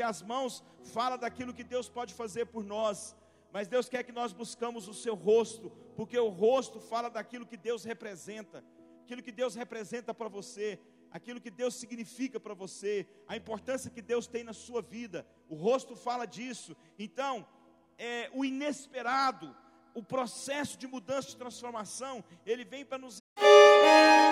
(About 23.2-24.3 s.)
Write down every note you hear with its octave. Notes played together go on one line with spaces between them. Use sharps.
G#4 D5
D#4 G#5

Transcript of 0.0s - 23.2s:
as mãos falam daquilo que Deus pode fazer por nós. Mas Deus quer que nós buscamos o seu rosto, porque o rosto fala daquilo que Deus representa, aquilo que Deus representa para você aquilo que Deus significa para você, a importância que Deus tem na sua vida. O rosto fala disso. Então, é, o inesperado, o processo de mudança de transformação, ele vem para nos